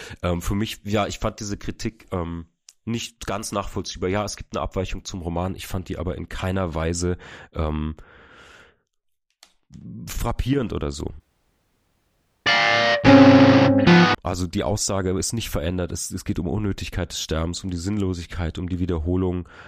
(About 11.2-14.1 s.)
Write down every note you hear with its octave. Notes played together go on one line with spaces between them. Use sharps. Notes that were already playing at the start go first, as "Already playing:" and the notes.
D5 F5
G#2 C3 G#3 C4 C#4
G#2 F3 B3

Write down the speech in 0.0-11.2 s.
Ähm, für mich, ja, ich fand diese Kritik ähm, nicht ganz nachvollziehbar. Ja, es gibt eine Abweichung zum Roman. Ich fand die aber in keiner Weise ähm, frappierend oder so.